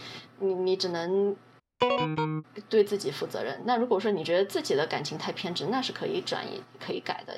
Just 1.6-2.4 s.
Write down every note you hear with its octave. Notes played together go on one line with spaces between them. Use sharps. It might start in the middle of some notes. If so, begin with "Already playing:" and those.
B3 B4
C#5
D#3 B4
D#3 A#4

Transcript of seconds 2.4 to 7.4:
对自己负责任。那如果说你觉得自己的感情太偏执，那是可以转移、可以改的。